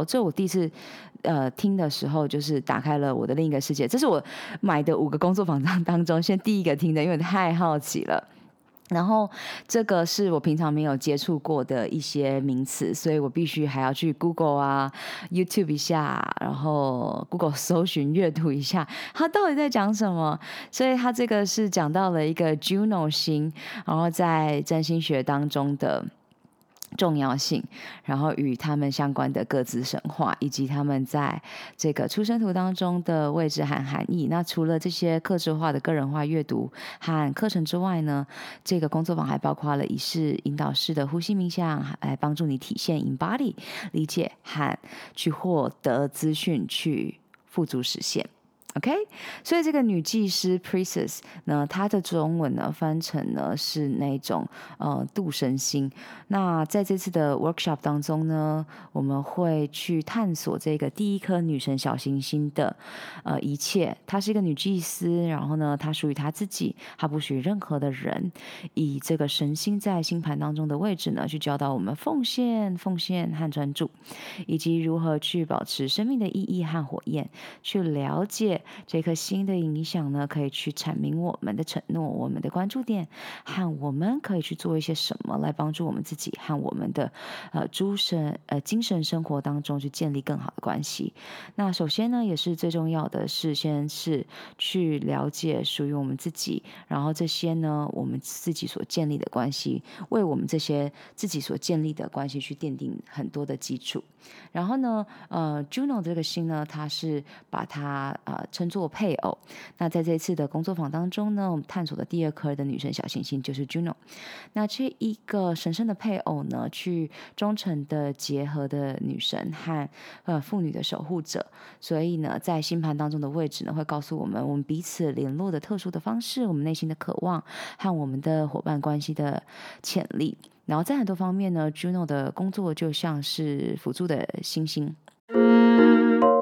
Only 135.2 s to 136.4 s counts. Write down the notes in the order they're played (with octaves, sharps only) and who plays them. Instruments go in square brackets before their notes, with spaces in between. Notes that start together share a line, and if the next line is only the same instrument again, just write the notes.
[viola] A#3 [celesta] F4 G#4 C5
[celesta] D#4 F#4 A#4
A#4 C#5 F5 C6